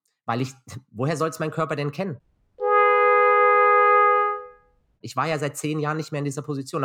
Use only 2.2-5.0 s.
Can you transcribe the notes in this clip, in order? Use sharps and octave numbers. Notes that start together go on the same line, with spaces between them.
G#4 B4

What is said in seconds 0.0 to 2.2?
weil ich, woher soll es mein Körper denn kennen?